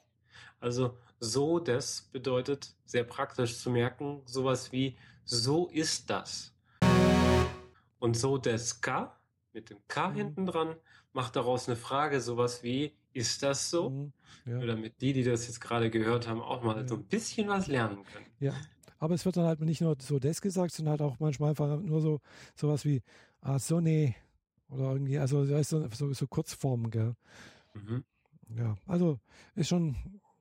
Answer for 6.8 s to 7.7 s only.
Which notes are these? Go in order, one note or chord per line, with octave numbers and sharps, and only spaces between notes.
E2 B2 F#3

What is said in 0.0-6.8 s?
Also so das bedeutet sehr praktisch zu merken, sowas wie so ist das.